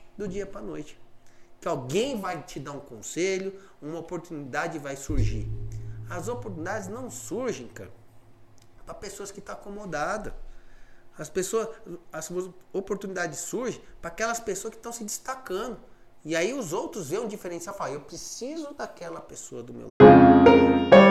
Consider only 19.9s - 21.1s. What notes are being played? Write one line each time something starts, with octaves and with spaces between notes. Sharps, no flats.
F2 C#3 F3 G#3 G#4
A#4
G3 C#5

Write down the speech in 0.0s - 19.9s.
do dia para noite. Que alguém vai te dar um conselho, uma oportunidade vai surgir. As oportunidades não surgem, cara, para pessoas que estão tá acomodadas. As pessoas, as oportunidades surgem para aquelas pessoas que estão se destacando. E aí os outros veem um diferencial e falam, eu preciso daquela pessoa do meu